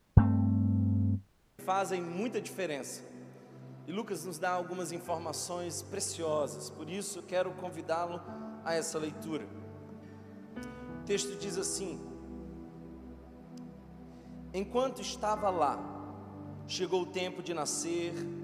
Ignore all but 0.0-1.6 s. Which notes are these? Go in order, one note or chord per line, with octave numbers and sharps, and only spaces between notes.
G2 A3 C4